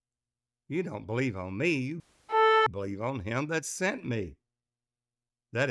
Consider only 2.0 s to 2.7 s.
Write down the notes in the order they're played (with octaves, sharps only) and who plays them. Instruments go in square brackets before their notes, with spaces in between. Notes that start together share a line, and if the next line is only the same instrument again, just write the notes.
[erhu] A4